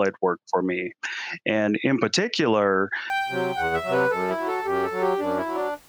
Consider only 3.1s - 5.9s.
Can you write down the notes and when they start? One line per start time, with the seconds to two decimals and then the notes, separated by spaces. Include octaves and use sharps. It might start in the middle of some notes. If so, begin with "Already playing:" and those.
Already playing: G5
3.29 C3 F#3
3.56 E2 F#5
3.74 E5
3.83 F#3
3.89 C3 B4
4.11 F#2 A4
4.29 E4
4.38 F#3
4.48 A4
4.65 F#2 G4
4.83 A4
4.92 F#3
5.01 G4
5.19 F#2 D4
5.37 E4
5.46 F#3
5.55 D4